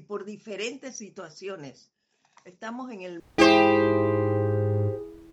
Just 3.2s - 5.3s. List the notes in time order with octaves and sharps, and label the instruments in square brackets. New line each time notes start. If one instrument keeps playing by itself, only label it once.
[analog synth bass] G#2 [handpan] E4 [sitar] G4 C5 [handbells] G#4